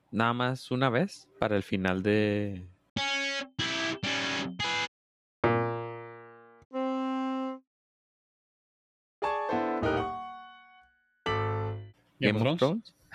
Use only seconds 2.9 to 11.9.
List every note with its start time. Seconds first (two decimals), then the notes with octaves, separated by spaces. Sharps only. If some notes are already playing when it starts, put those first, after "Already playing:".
2.97 C#4
3.59 E4 G4
4.04 G3 C#4
4.60 G#4 B4
5.44 A#2
6.73 C4
9.22 G#4 D5 G#5 A5 C#6 G#6
9.49 D3 B3 E4 A4 C5
9.81 D#1 A2 D#4 G4 A#4 F#6
9.97 F#5 C#6
11.26 G#1 A4 D6 B6 F#7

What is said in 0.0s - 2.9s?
Nada más una vez para el final de